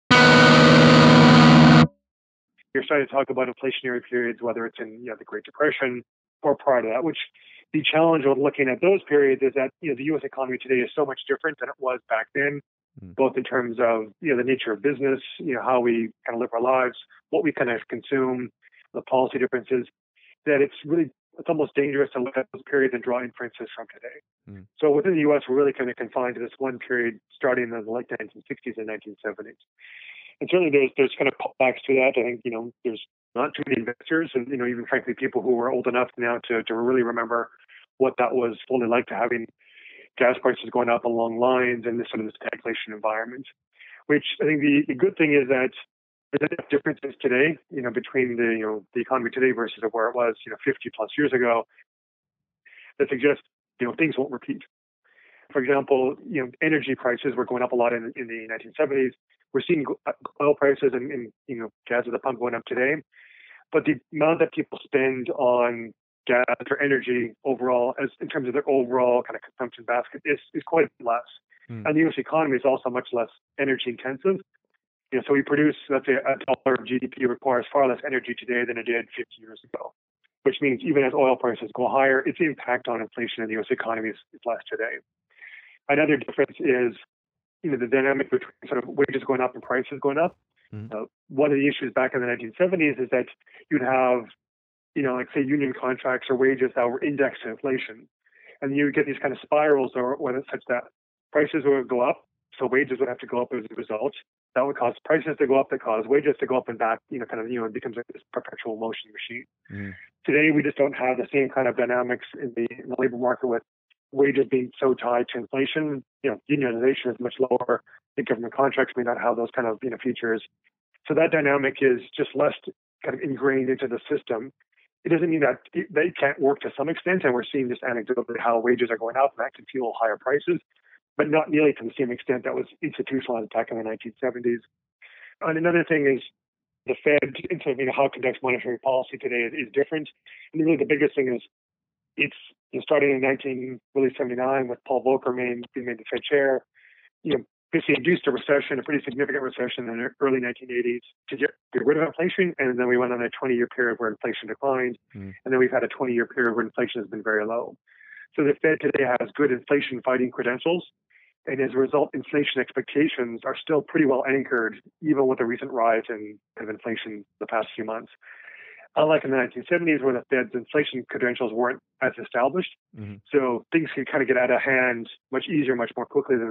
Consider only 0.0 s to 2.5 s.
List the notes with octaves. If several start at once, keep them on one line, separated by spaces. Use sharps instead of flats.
D#2 B3